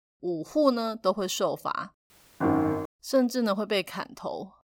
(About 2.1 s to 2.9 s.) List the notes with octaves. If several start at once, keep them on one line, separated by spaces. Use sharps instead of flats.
G#1 F#2 D#3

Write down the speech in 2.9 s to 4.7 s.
甚至呢会被砍头。